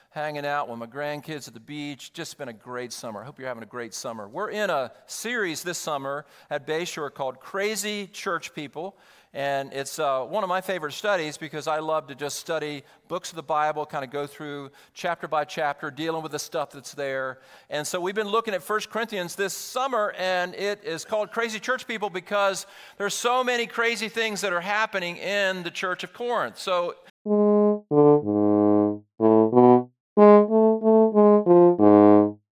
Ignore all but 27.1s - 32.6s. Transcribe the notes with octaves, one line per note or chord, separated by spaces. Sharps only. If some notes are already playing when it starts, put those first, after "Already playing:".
G#3
D3
G#2
A2
B2
G#3
A3
A3
G#3
F3
G#2